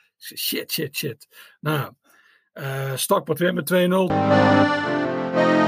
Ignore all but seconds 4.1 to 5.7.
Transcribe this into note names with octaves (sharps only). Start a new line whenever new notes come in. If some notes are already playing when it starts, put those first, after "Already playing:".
Already playing: G#2 D#3 G3 C4
D4 D5
C3 F3 A3
D#4 D#5